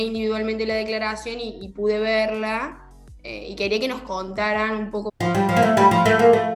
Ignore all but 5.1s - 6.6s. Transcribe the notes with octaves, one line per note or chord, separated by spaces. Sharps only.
F3
G3
F3
A#3
A3
G3
F3
A3
A#3
A3